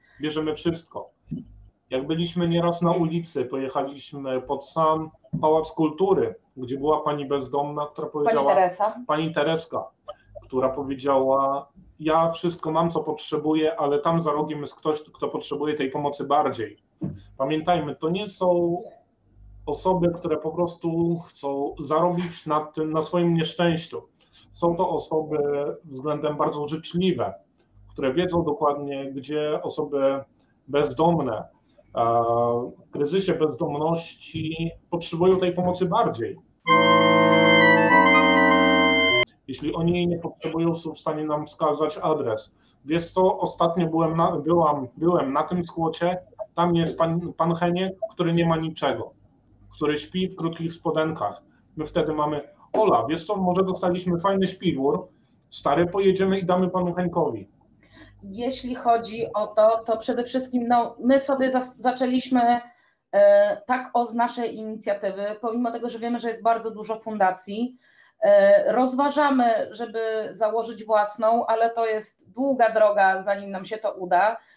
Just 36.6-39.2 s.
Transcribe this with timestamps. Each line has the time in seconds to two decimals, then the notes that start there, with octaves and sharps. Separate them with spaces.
36.67 A2 E3 A3 D#4 C6
36.98 C6
37.28 C6
37.43 C6
37.58 B5
37.73 A5
37.88 F#2 F#3 C4 D#4 B5
38.03 C6
38.13 D#6
38.18 C6
38.33 B5
38.48 C6
39.08 B2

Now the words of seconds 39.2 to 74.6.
Jeśli oni jej nie potrzebują, są w stanie nam wskazać adres. Wiesz co, ostatnio byłem na, byłam, byłem na tym skłocie, tam jest pan, pan Heniek, który nie ma niczego, który śpi w krótkich spodenkach. My wtedy mamy, Ola, wiesz co, może dostaliśmy fajny śpiwór, Stary pojedziemy i damy panu Henkowi. Jeśli chodzi o to, to przede wszystkim no, my sobie za, zaczęliśmy e, tak o z naszej inicjatywy, pomimo tego, że wiemy, że jest bardzo dużo fundacji, e, rozważamy, żeby założyć własną, ale to jest długa droga, zanim nam się to uda.